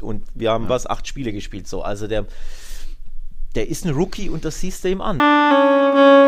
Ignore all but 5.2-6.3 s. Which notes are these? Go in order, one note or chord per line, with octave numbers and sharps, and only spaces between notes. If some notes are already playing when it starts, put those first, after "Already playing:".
Already playing: D4
C#4
C#4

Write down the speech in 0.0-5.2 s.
Und wir haben ja. was, acht Spiele gespielt so. Also der, der ist ein Rookie und das siehst du ihm an.